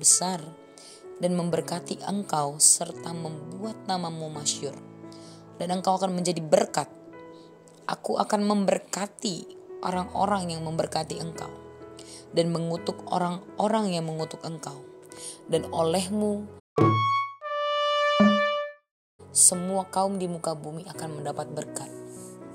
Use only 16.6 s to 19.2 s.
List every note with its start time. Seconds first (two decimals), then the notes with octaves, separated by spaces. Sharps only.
16.78 A2 D3 C#6
17.44 D5
18.20 G#3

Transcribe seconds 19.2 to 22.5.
semua kaum di muka bumi akan mendapat berkat.